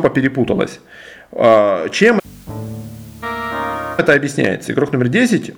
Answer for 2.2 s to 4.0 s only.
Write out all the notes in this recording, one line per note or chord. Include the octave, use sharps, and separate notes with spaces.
G1
D#2 A2 D3
A#3 E5 A#5 D6
C#4 D#4 F4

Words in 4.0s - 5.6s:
это объясняется? Игрок номер 10